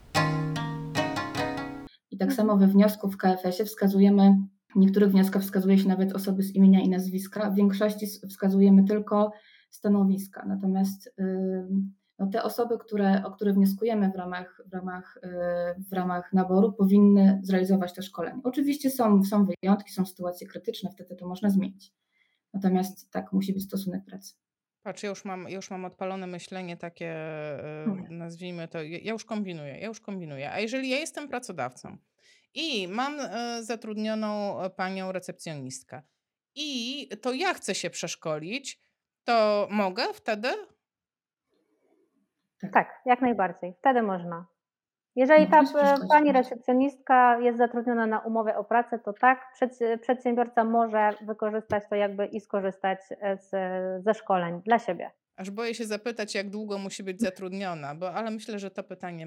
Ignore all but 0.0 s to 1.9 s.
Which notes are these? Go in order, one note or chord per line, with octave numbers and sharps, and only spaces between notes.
D#3 C#4 F4
A#3
C#3 D#4 F#4
C#4 F4
C#3 B3 D#4
C#4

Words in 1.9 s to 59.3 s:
I tak samo we wniosku w KFS-ie wskazujemy, w niektórych wnioskach wskazuje się nawet osoby z imienia i nazwiska, w większości wskazujemy tylko stanowiska. Natomiast no, te osoby, które, o które wnioskujemy w ramach, w, ramach, y, w ramach naboru, powinny zrealizować to szkolenie. Oczywiście są, są wyjątki, są sytuacje krytyczne, wtedy to można zmienić. Natomiast tak, musi być stosunek pracy. Patrz, ja już mam, już mam odpalone myślenie takie, y, nazwijmy to, ja już kombinuję, ja już kombinuję. A jeżeli ja jestem pracodawcą i mam y, zatrudnioną panią recepcjonistkę i to ja chcę się przeszkolić, to mogę wtedy? Tak. tak, jak najbardziej. Wtedy można. Jeżeli ta pani recepcjonistka jest zatrudniona na umowę o pracę, to tak, przedsiębiorca może wykorzystać to jakby i skorzystać e, z, ze szkoleń dla siebie. Aż boję się zapytać, jak długo musi być zatrudniona, bo, ale myślę, że to pytanie